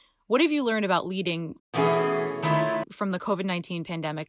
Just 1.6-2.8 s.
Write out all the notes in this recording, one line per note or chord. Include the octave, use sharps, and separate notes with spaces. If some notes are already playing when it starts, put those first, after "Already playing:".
B2 E3 G#3 A3 C#4 G#4
D#3 A3 E4 F4 C#5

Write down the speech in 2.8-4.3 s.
from the COVID 19 pandemic